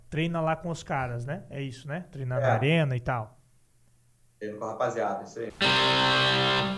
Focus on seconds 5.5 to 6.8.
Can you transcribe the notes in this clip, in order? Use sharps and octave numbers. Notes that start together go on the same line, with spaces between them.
C3 G3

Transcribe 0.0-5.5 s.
Treina lá com os caras, né? É isso, né? Treinar É. na arena e tal. Treino com a rapaziada, isso aí.